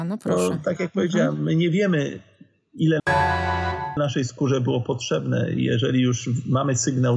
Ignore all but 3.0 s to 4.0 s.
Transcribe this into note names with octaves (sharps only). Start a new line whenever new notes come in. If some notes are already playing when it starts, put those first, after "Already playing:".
F2 C#3 F#4 A5 B5 G#6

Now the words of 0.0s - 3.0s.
no proszę. tak jak powiedziałem, my nie wiemy, ile